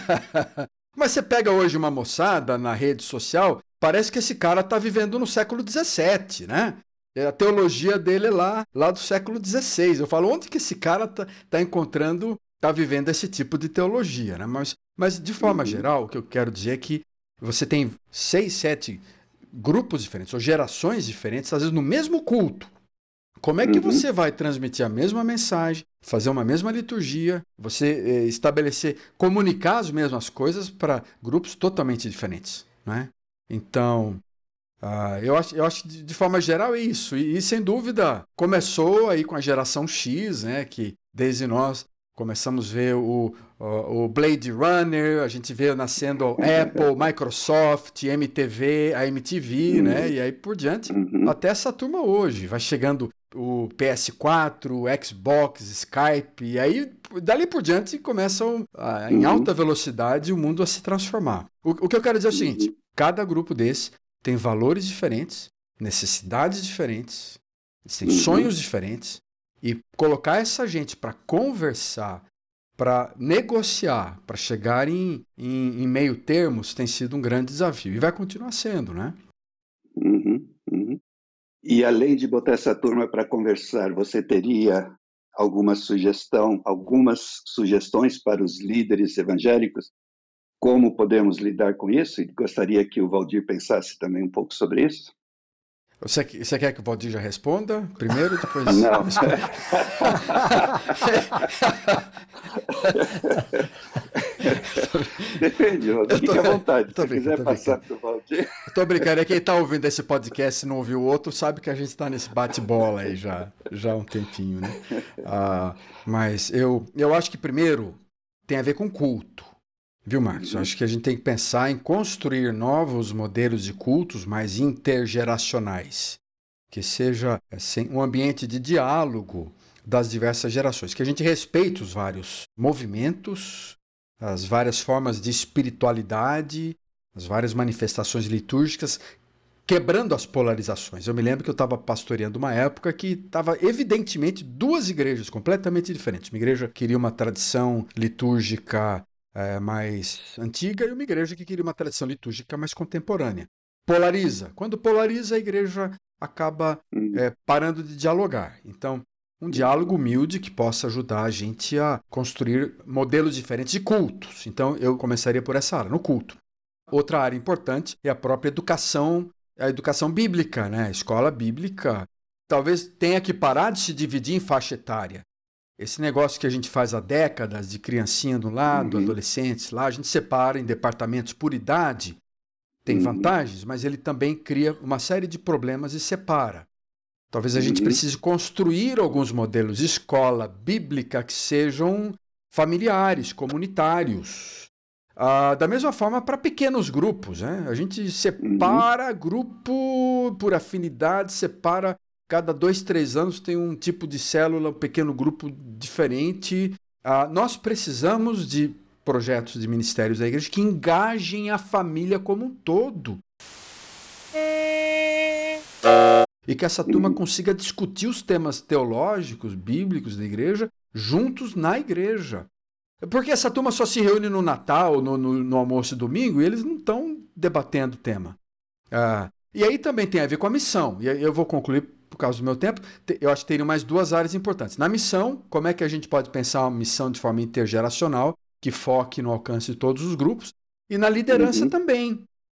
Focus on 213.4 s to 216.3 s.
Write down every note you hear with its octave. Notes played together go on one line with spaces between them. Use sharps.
D#4
A#2 C#5 D5 F#5